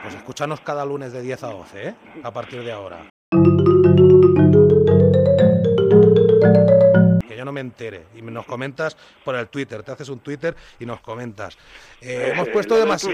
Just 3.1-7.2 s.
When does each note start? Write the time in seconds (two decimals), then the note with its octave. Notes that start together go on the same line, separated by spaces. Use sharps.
3.32 G2 D3 F#3 E4
3.45 F4
3.59 G4
3.66 F4
3.71 F#4
3.84 G2 D3 F#3 F4
3.98 F#4
4.10 F#4
4.23 F4
4.36 G2 D3 F#3 D#4
4.53 G#4
4.70 A4
4.87 G2 D3 F#3 A#4
5.00 B4
5.14 C5
5.26 C#5
5.39 A2 F3 G#3 C5
5.65 A#4
5.78 G4
5.90 A2 F3 G#3 G#4
6.03 A4
6.16 A#4
6.29 A4
6.42 A2 F3 G#3 D5
6.55 D5
6.68 C#5
6.81 C#5
6.94 A2 F3 G#3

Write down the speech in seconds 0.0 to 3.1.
Pues escúchanos cada lunes de 10 a 12, ¿eh? A partir de ahora.